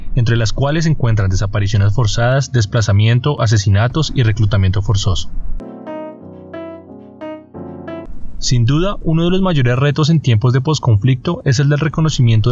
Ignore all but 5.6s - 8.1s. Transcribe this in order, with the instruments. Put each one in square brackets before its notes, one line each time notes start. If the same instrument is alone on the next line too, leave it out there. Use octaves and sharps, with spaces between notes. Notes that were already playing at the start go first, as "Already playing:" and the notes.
Already playing: [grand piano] B2 F#3 A3 C4 E4
[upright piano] D#4
[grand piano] F#2 D#3 F#3 B3
[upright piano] E4
[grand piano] B2 G#3 C#4
[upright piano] D#4
[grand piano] F#2 D3 F3 A3 C4
[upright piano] E4